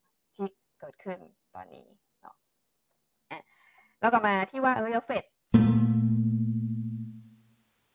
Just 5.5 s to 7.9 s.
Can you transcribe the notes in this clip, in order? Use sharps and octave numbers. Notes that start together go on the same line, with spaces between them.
A#2 A3 B3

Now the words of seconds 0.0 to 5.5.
ที่เกิดขึ้นตอนนี้เนาะแล้วก็มาที่ว่าเออเฟด